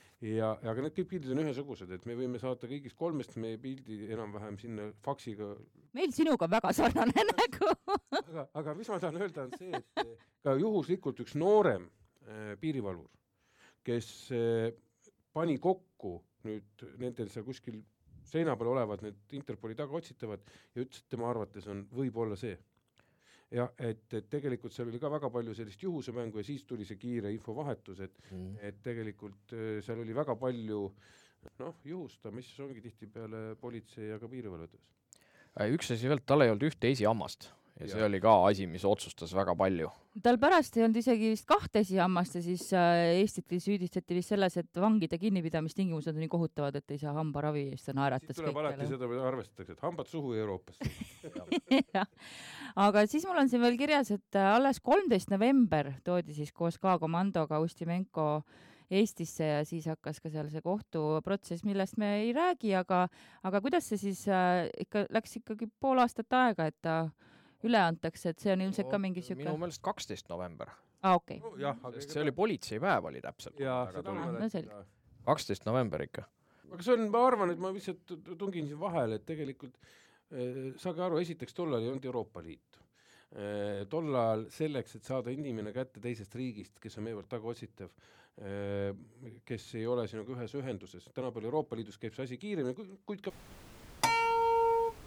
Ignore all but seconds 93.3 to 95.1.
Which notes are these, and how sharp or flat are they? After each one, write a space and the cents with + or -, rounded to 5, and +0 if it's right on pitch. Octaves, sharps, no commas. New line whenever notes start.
A#4 -25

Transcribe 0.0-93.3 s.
ja, aga need kõik pildid on ühesugused, et me võime saata kõigist kolmest meie pildi enam-vähem sinna faksiga. meil sinuga väga sarnane nägu aga, aga mis ma tahan öelda, on see, et ka juhuslikult üks noorem äh, piirivalvur, kes äh, pani kokku nüüd nendel seal kuskil seina peal olevad need Interpoli tagaotsitavad ja ütles, et tema arvates on võib-olla see jah, et, et tegelikult seal oli ka väga palju sellist juhusemängu ja siis tuli see kiire infovahetus, et mm. et tegelikult äh, seal oli väga palju noh, juhustamist, mis ongi tihtipeale politsei ja ka piirivalve töös. Äh, üks asi veel, tal ei olnud ühte esihammast ja see oli ka asi, mis otsustas väga palju. tal pärast ei olnud isegi vist kahte esihammast ja siis äh, Eestit süüdistati vist selles, et vangide kinnipidamistingimused on nii kohutavad, et ei saa hambaravi eest, ta naeratas siis tuleb alati seda arvestatakse, et hambad suhu Euroopasse. Jah, aga siis mul on siin veel kirjas, et äh, alles kolmteist november toodi siis koos K-komandoga Ustimenko Eestisse ja siis hakkas ka seal see kohtuprotsess, millest me ei räägi, aga, aga kuidas see siis äh, ikka läks ikkagi pool aastat aega, et ta äh, üle antakse, et see on ilmselt no, ka mingi niisugune minu meelest kaksteist november. aa, okei okay. no,. sest see oli politseipäev oli täpselt. kaksteist november ikka. aga see on, ma arvan, et ma lihtsalt tungin siin vahele, et tegelikult äh, saage aru, esiteks tollal ei olnud Euroopa Liitu tol ajal selleks, et saada inimene kätte teisest riigist, kes on meevõrd tagaotsitav, äh, kes ei ole sinuga ühes ühenduses, tänapäeval Euroopa Liidus käib see asi kiiremini, kuid ka